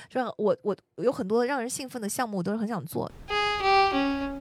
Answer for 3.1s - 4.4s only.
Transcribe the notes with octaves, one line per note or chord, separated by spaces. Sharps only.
G#4
G4
C#4